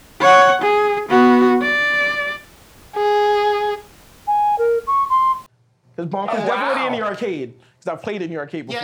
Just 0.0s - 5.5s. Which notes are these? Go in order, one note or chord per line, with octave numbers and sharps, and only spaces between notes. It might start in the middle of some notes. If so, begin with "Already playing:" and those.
C#5 F#5
G#4
B3 F#4
D5
G#4
G#5
A#4
C#6
C6